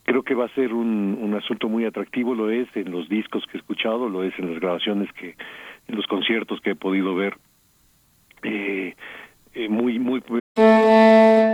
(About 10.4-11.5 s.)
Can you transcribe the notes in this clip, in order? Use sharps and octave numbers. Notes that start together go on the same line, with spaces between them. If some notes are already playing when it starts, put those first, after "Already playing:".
A3
A3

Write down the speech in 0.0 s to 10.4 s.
creo que va a ser un, un asunto muy atractivo, lo es en los discos que he escuchado, lo es en las grabaciones que, en los conciertos que he podido ver, eh, eh muy, muy,